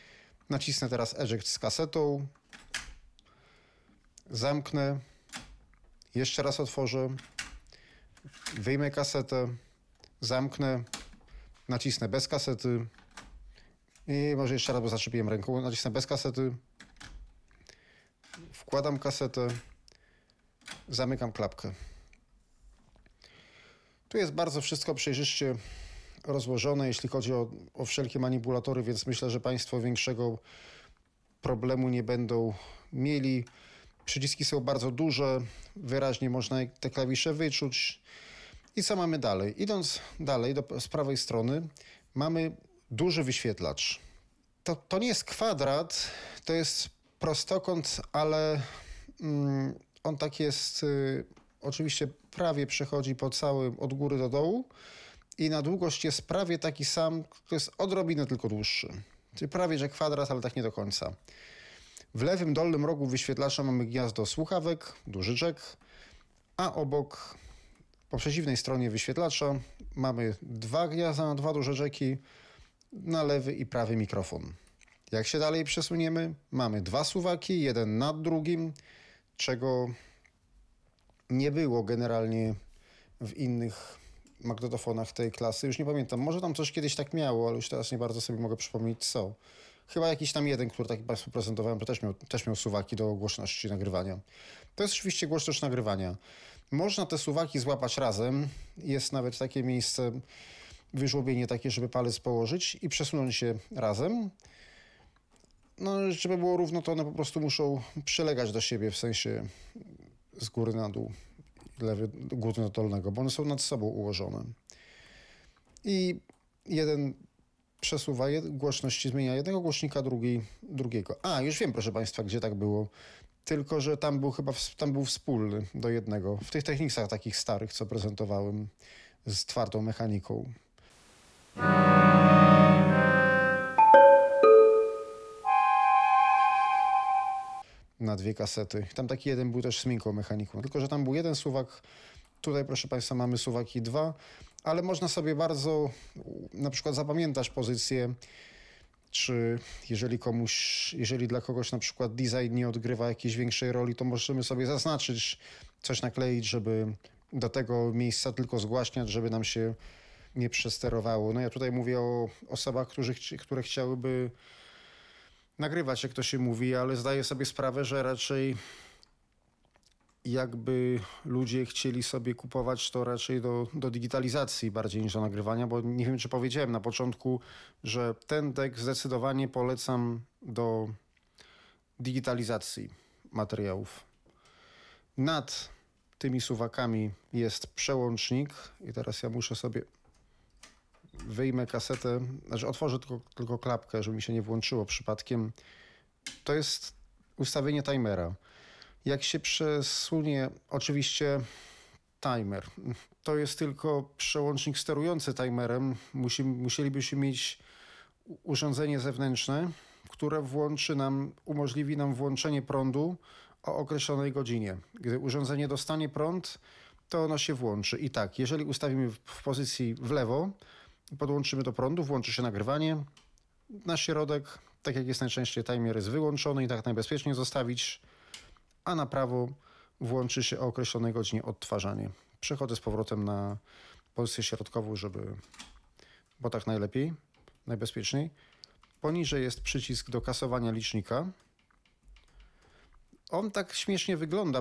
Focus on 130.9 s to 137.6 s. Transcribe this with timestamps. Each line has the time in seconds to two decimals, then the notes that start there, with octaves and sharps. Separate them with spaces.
131.60 G2 D#3 F#3 B3
132.26 D#5
132.89 C4
133.78 A5
133.94 C#5
134.43 A4
135.46 G5 G#5 C6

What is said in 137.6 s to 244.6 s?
na dwie kasety. Tam taki jeden był też z miękką mechaniką. Tylko, że tam był jeden suwak. Tutaj, proszę Państwa, mamy suwaki dwa, ale można sobie bardzo na przykład zapamiętać pozycję czy jeżeli komuś, jeżeli dla kogoś na przykład design nie odgrywa jakiejś większej roli, to możemy sobie zaznaczyć, coś nakleić, żeby do tego miejsca tylko zgłaśniać, żeby nam się nie przesterowało. No ja tutaj mówię o osobach, którzy, które chciałyby nagrywać, jak to się mówi, ale zdaję sobie sprawę, że raczej jakby ludzie chcieli sobie kupować to raczej do, do digitalizacji bardziej niż do nagrywania, bo nie wiem, czy powiedziałem na początku, że ten deck zdecydowanie polecam do digitalizacji materiałów. Nad tymi suwakami jest przełącznik i teraz ja muszę sobie wyjmę kasetę, znaczy otworzę tylko, tylko klapkę, żeby mi się nie włączyło przypadkiem. To jest ustawienie timera. Jak się przesunie, oczywiście timer. To jest tylko przełącznik sterujący timerem. Musi, musielibyśmy mieć urządzenie zewnętrzne, które włączy nam, umożliwi nam włączenie prądu o określonej godzinie. Gdy urządzenie dostanie prąd, to ono się włączy. I tak, jeżeli ustawimy w pozycji w lewo, podłączymy do prądu, włączy się nagrywanie. Na środek, tak jak jest najczęściej, timer jest wyłączony i tak najbezpieczniej zostawić a na prawo włączy się o określonej godzinie odtwarzanie. Przechodzę z powrotem na pozycję środkową, żeby, bo tak najlepiej, najbezpieczniej. Poniżej jest przycisk do kasowania licznika. On tak śmiesznie wygląda,